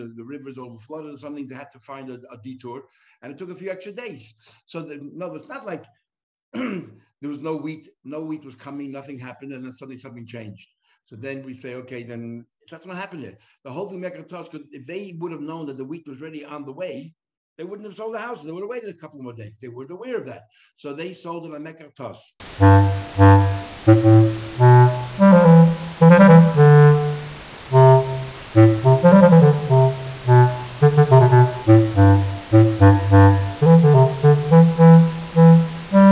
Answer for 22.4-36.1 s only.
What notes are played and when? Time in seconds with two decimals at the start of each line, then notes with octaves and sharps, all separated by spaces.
22.61 G2
23.18 G2
23.88 A2
24.02 A2
24.58 B2
25.20 G3
25.32 F3
25.45 E3
26.01 E3
26.10 F3
26.19 G3
26.28 E3
26.57 D3
27.71 C3
28.56 A2
28.85 C3
29.04 F3
29.12 G3
29.22 F3
29.32 E3
29.41 D3
29.69 C3
30.26 B2
30.82 D3
30.97 D3
31.11 C3
31.20 B2
31.30 B2
31.68 A2
31.96 G2
32.53 A2
32.81 G2
33.10 G2
33.62 D3
33.66 E3
33.83 D3
33.94 C3
34.23 D3
34.51 E3
34.79 E3
35.36 E3
35.93 G3